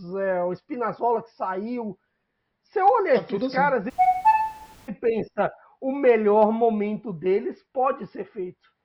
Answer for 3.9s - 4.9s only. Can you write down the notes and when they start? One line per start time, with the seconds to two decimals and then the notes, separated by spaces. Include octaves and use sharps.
3.99 F#5
4.25 A5